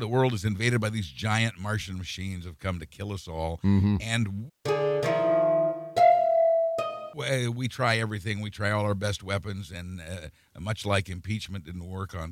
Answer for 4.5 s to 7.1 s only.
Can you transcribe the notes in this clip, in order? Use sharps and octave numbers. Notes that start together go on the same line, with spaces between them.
D3 G#4
D#3 F3 E4
E5 F5
D#5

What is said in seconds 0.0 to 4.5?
of the world is invaded by these giant Martian machines have come to kill us all. And